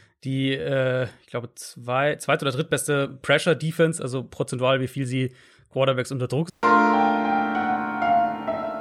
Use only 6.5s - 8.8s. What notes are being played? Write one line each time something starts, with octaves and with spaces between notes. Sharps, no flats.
A3 D4 F4 A#4 C6
G5
G5
F#5
F5
E5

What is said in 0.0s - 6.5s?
die, äh, ich glaube, zwei, zweit- oder drittbeste Pressure-Defense, also prozentual, wie viel sie Quarterbacks unter Druck